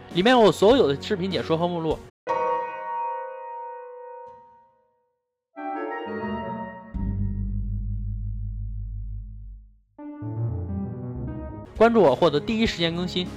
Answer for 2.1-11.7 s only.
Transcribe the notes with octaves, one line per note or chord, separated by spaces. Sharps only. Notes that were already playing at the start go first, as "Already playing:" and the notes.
B4 C5 D#5 A#5 C#6
D4 F#4 E5 G5
D#4 F4 A4 C#5
A#4 A#5
G2 G#3 F#4 A4 A#4 D#5
D#2 B2 A3 E5 A#5
F#3
G1 G#2
D4
A2
A#2
F2
G3
B2
B2
C#2
D#4
G#1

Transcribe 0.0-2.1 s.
里面有所有的视频解说和目录。